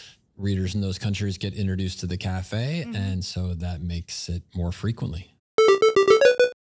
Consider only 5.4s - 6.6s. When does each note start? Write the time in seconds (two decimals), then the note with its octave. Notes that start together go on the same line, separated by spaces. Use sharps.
5.58 A4
5.68 G4
5.83 A4
5.96 G4
6.07 G4
6.10 A4
6.21 C#5
6.25 B4
6.39 B4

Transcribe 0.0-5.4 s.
readers in those countries get introduced to the cafe. Mm-hmm. And so that makes it more frequently.